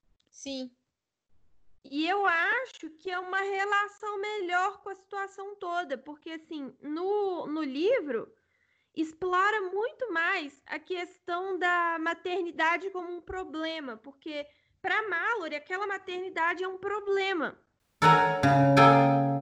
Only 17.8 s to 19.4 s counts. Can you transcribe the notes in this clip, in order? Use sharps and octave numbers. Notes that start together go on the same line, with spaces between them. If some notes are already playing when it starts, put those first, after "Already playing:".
A4 A#4 C#5 F#5 G#5 A#5
C#3
A#3 G#4 A4 G5 G#5